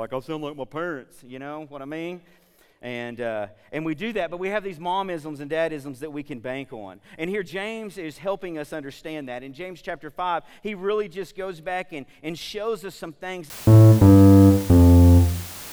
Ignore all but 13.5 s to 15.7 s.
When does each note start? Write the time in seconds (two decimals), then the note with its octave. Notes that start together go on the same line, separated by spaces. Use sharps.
13.67 A2
14.01 G2
14.70 F2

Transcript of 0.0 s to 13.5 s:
like, "I sound like my parents." You know what I mean? And, uh, and we do that, but we have these momisms and dadisms that we can bank on. And here James is helping us understand that. In James chapter 5, he really just goes back and, and shows us some things